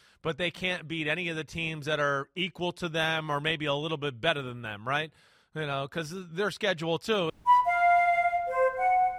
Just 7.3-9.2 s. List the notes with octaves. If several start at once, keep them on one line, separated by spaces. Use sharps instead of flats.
B5
F5
C5
F#5